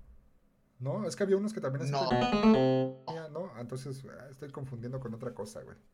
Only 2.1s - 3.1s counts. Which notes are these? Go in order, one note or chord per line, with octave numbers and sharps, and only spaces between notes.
B2
B3
G#3
A3
C3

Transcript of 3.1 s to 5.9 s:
tenían, ¿no? Entonces ah, estoy confundiendo con otra cosa, güey.